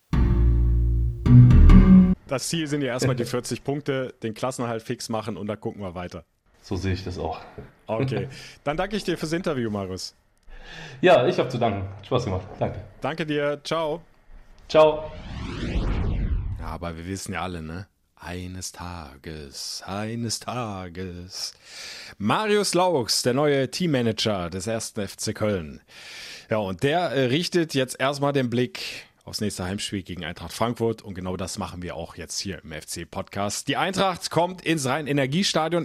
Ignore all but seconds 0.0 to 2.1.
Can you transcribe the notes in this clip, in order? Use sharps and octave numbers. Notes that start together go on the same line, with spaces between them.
A#1
B2
D#1
F#3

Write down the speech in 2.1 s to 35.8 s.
Das Ziel sind ja erstmal die 40 Punkte, den Klassenhalt fix machen und dann gucken wir weiter. So sehe ich das auch. Okay. Dann danke ich dir fürs Interview, Marius. Ja, ich habe zu danken. Spaß gemacht. Danke. Danke dir. Ciao. Ciao. Ja, aber wir wissen ja alle, ne? Eines Tages, eines Tages. Marius Laux, der neue Teammanager des ersten FC Köln. Ja, und der äh, richtet jetzt erstmal den Blick aufs nächste Heimspiel gegen Eintracht Frankfurt. Und genau das machen wir auch jetzt hier im FC-Podcast. Die Eintracht kommt ins Rhein-Energiestadion.